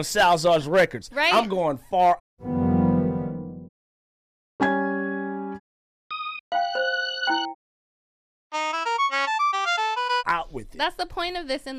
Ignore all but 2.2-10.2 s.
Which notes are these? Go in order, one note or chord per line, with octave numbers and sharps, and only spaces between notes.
F#1 D#3 F3 G3 B3
G3 C#4 G#5 G#6
D#6
F5 G5 F#6
C5
E4 G5
D#4
E4
A#4
C#6
C#4
A5
D6
G4
F5
A4
B4
B4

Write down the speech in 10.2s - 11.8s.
out with it. That's the point of this in